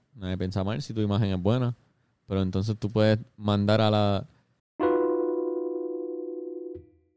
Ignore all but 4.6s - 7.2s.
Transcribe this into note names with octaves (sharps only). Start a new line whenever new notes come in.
D#4 F4 F#4 B4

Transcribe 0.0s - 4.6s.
Nadie piensa mal si tu imagen es buena, pero entonces tú puedes mandar a la